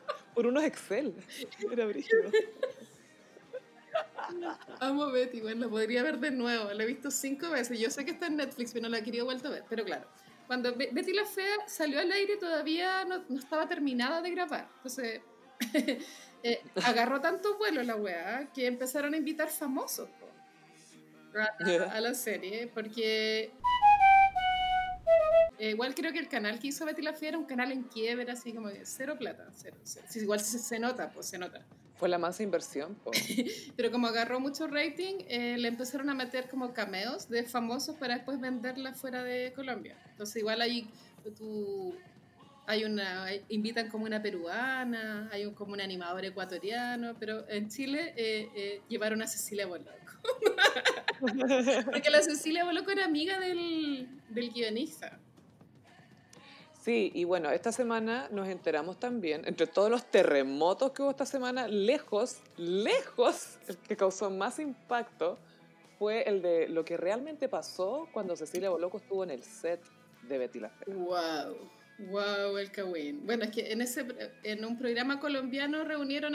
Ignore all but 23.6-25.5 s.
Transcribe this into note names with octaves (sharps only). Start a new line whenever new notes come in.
B5
G#5
G5
F#5
E5
D#5
E5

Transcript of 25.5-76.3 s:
eh, igual creo que el canal que hizo Betty la Fea era un canal en quiebra, así como que cero plata. Cero, cero. Sí, igual se, se nota, pues se nota. Fue la más inversión. po. Pero como agarró mucho rating, eh, le empezaron a meter como cameos de famosos para después venderla fuera de Colombia. Entonces igual ahí tú, hay una, invitan como una peruana, hay un, como un animador ecuatoriano, pero en Chile eh, eh, llevaron a Cecilia Boloco. Porque la Cecilia Boloco era amiga del, del guionista. Sí, y bueno, esta semana nos enteramos también, entre todos los terremotos que hubo esta semana, lejos, lejos, el que causó más impacto fue el de lo que realmente pasó cuando Cecilia Boloco estuvo en el set de Betty la Fea. Wow, wow, el Kawin. Bueno, es que en, ese, en un programa colombiano reunieron